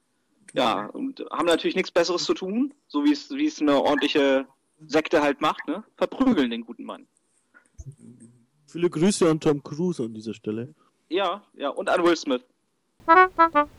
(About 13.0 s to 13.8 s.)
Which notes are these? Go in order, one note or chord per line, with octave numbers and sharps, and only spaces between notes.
E4
F#4
E4
D4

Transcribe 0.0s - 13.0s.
Ja, und haben natürlich nichts Besseres zu tun, so wie es, wie es eine ordentliche Sekte halt macht, ne? Verprügeln den guten Mann. Viele Grüße an Tom Cruise an dieser Stelle. Ja, ja, und an Will Smith.